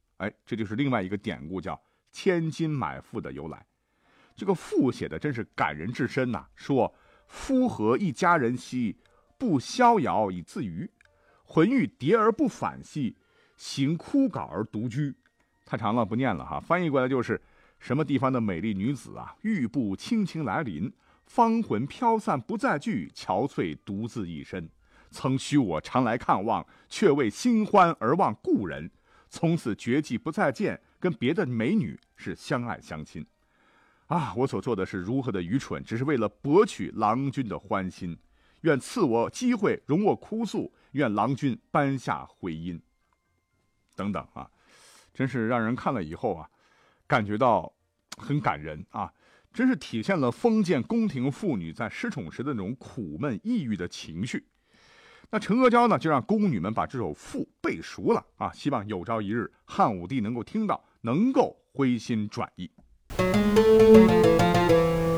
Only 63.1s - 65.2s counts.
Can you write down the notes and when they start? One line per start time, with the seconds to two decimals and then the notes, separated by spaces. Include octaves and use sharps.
63.19 F#3
63.34 G#3
63.56 A3
63.79 A3
63.94 F#3
64.08 F3
64.23 E3
64.39 F3
64.54 F3
64.69 E3